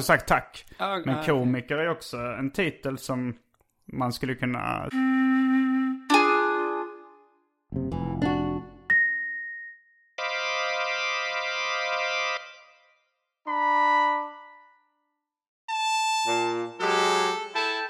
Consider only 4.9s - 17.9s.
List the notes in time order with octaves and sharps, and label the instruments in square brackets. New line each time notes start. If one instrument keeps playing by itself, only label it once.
[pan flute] C4
[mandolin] D4 G#4 [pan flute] F4
[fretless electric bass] F#1 C3
[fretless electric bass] F1 [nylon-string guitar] E3
[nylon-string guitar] D4 F#4
[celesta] A#6
[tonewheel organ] C5 D#5 F5 B5 D6
[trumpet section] D4 A#5 B5
[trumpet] A5
[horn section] A#2
[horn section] F#3 G#3 G4 [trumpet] A4
[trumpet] E4 [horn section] A4 G5 A5